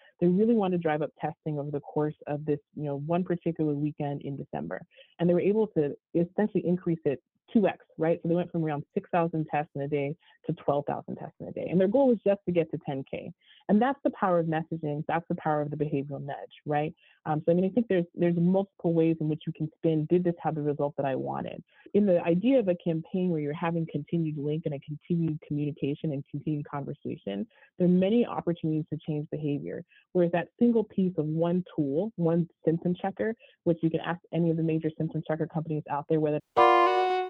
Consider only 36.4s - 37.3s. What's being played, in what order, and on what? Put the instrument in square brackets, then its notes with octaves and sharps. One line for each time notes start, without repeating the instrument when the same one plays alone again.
[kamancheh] F4 [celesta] A#4 D5 F#5 B5 D6
[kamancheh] F#4